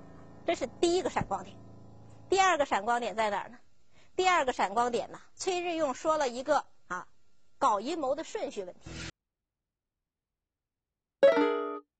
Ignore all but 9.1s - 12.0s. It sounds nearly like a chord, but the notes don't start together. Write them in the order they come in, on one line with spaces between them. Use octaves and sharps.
C#5 E5 A#4 D4 G#4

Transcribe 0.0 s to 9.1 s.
这是第一个闪光点。第二个闪光点在哪儿呢？第二个闪光点呢？崔日用说了一个啊，搞阴谋的顺序问题。